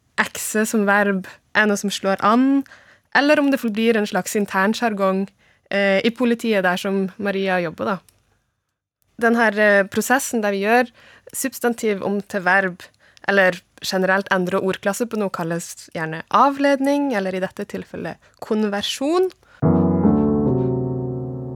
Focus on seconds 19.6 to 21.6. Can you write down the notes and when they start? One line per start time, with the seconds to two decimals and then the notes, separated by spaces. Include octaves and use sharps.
19.62 F#2 E3 B3
20.03 D2 D3 A3
20.46 C3 F#3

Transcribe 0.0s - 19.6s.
X som verb er noe som slår an, eller om det forblir en slags internsjargong eh, i politiet der som Maria jobber, da den her eh, prosessen der vi gjør substantiv om til verb, eller generelt endre ordklasse på noe, kalles gjerne avledning, eller i dette tilfellet konversjon,